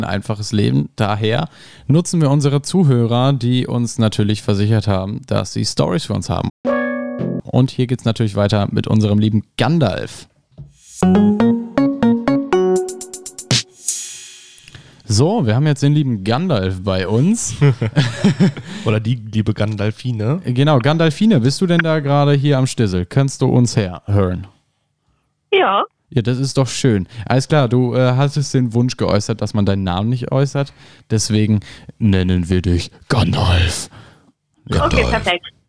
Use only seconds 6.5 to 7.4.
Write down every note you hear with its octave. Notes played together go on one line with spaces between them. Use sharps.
B3 C#5 D5
C3 F3 A3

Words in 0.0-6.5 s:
einfaches Leben. Daher nutzen wir unsere Zuhörer, die uns natürlich versichert haben, dass sie Stories für uns haben.